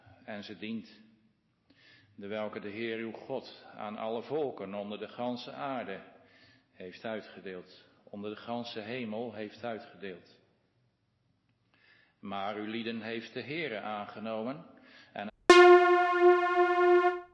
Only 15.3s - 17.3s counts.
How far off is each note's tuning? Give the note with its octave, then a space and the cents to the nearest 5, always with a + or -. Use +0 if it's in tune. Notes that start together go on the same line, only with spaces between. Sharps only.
F4 +30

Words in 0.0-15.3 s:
en ze dient de welke de Heer uw God aan alle volken onder de ganse aarde heeft uitgedeeld, onder de ganse hemel heeft uitgedeeld. Maar uw lieden heeft de Heere aangenomen en